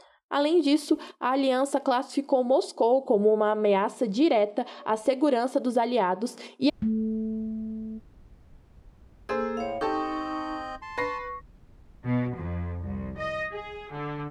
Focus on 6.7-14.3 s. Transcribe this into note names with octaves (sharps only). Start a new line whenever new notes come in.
A3
A#3 G#4 A4 C5 E6
A2 C#5 F5
C4 D#4 G4 A4 D#5 C#6 G6
A5 C6
B4 C#6 A#6 C7
B2
F2
C2
D#5
G#4
D3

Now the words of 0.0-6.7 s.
Além disso, a aliança classificou Moscou como uma ameaça direta à segurança dos aliados e